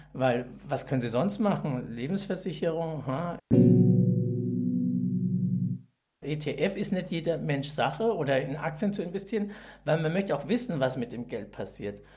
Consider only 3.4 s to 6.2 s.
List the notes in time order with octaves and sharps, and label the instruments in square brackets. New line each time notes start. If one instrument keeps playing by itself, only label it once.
[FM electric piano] A#2 C#3 F3 F#3 B3